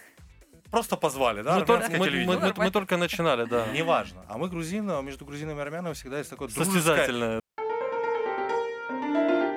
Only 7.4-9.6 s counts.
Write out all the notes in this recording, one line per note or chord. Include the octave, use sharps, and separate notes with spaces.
A4
A#4
C5
A#4
A#4
A4
G4
G4
A#4
C4
D4
E4
F4
G4